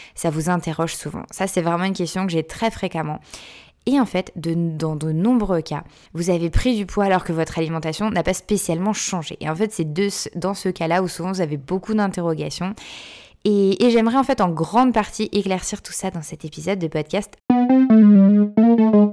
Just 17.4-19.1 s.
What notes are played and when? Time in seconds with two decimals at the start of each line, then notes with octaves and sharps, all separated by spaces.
17.50 B3
17.69 C4
17.90 A3
18.02 G#3
18.15 G3
18.28 G#3
18.57 A3
18.63 A#3
18.78 A3
18.93 G#3